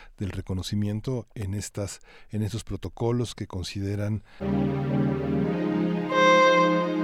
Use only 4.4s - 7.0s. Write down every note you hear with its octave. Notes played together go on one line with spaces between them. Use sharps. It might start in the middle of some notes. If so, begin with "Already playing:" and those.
Already playing: D#2 C#3 G3
F3 G#3 D#4
C5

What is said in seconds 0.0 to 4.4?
del reconocimiento en estas en estos protocolos que consideran